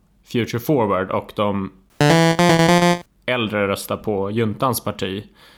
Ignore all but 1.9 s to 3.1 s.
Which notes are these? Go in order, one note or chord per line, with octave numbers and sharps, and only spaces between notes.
D3
E3
F3
E3
E3
F3
F3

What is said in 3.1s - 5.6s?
äldre röstar på juntans parti.